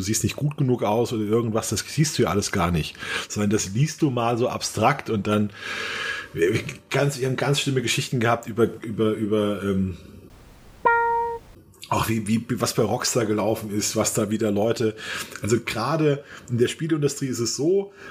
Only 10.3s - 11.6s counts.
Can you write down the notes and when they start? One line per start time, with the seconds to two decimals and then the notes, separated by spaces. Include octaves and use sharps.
10.85 A#4